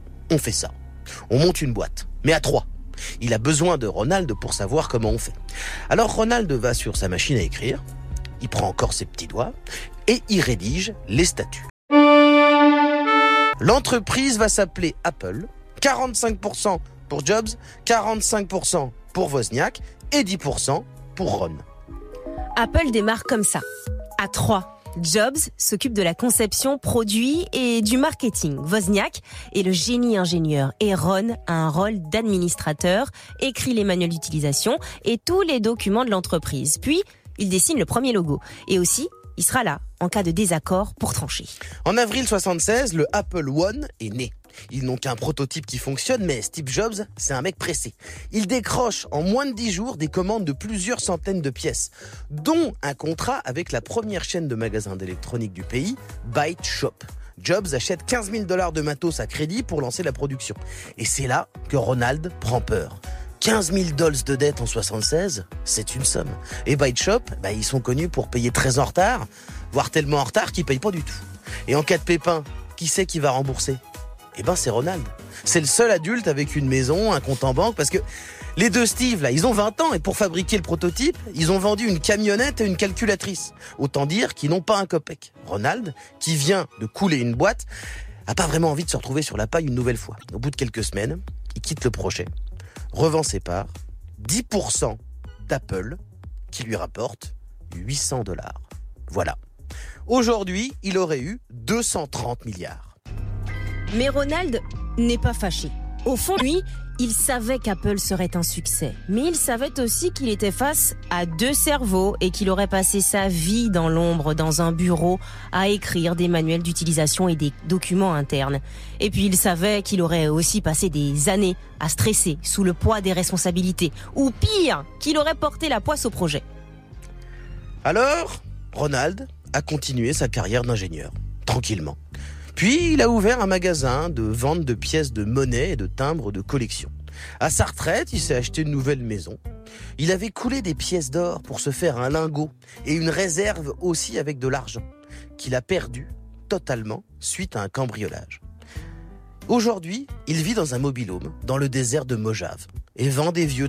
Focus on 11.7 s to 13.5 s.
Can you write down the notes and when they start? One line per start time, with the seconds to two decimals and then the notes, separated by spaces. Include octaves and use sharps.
11.92 D4 D5
13.06 A4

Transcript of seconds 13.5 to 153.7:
L'entreprise va s'appeler Apple, 45% pour Jobs, 45% pour Wozniak et 10% pour Ron. Apple démarre comme ça, à 3. Jobs s'occupe de la conception, produit et du marketing. Wozniak est le génie ingénieur et Ron a un rôle d'administrateur, écrit les manuels d'utilisation et tous les documents de l'entreprise. Puis, il dessine le premier logo. Et aussi, il sera là en cas de désaccord pour trancher. En avril 76, le Apple One est né. Ils n'ont qu'un prototype qui fonctionne, mais Steve Jobs, c'est un mec pressé. Il décroche en moins de 10 jours des commandes de plusieurs centaines de pièces, dont un contrat avec la première chaîne de magasins d'électronique du pays, Byte Shop. Jobs achète 15 000 dollars de matos à crédit pour lancer la production. Et c'est là que Ronald prend peur. 15 000 dollars de dette en 76, c'est une somme. Et Byte Shop, bah, ils sont connus pour payer très en retard, voire tellement en retard qu'ils payent pas du tout. Et en cas de pépin, qui c'est qui va rembourser? Eh ben, c'est Ronald. C'est le seul adulte avec une maison, un compte en banque, parce que les deux Steve, là, ils ont 20 ans et pour fabriquer le prototype, ils ont vendu une camionnette et une calculatrice. Autant dire qu'ils n'ont pas un copec. Ronald, qui vient de couler une boîte, a pas vraiment envie de se retrouver sur la paille une nouvelle fois. Au bout de quelques semaines, il quitte le projet revend ses parts, 10% d'Apple, qui lui rapporte 800 dollars. Voilà. Aujourd'hui, il aurait eu 230 milliards. Mais Ronald n'est pas fâché. Au fond, lui, il savait qu'Apple serait un succès, mais il savait aussi qu'il était face à deux cerveaux et qu'il aurait passé sa vie dans l'ombre dans un bureau à écrire des manuels d'utilisation et des documents internes. Et puis il savait qu'il aurait aussi passé des années à stresser sous le poids des responsabilités, ou pire, qu'il aurait porté la poisse au projet. Alors, Ronald a continué sa carrière d'ingénieur, tranquillement. Puis il a ouvert un magasin de vente de pièces de monnaie et de timbres de collection. À sa retraite, il s'est acheté une nouvelle maison. Il avait coulé des pièces d'or pour se faire un lingot et une réserve aussi avec de l'argent, qu'il a perdu totalement suite à un cambriolage. Aujourd'hui, il vit dans un mobilhome dans le désert de Mojave et vend des vieux